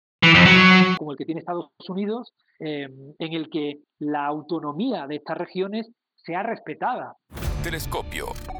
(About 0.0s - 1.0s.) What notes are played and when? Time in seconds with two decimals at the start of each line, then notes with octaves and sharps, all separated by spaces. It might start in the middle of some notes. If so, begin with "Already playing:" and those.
0.23 E3
0.34 F2
0.46 F#3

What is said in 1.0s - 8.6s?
como el que tiene Estados Unidos, eh, en el que la autonomía de estas regiones sea respetada. Telescopio.